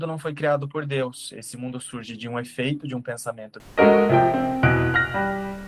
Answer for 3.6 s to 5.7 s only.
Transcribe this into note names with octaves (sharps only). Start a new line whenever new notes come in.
G#3 A3 F#4 A#4 D#5
C3 F3 G5
C4
E2 B2 F#6 D7
F6 F#6 A#6
G3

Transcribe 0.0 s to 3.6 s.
não foi criado por Deus. Esse mundo surge de um efeito, de um pensamento